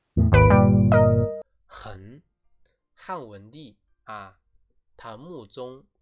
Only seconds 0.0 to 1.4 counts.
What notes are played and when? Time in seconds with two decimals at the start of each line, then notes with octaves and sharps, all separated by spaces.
0.17 E2 A2
0.32 G#1 D#2 B4 D7
0.50 G1 A#2 G3
0.92 A#4 D#5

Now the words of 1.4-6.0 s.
衡，汉文帝啊。唐穆宗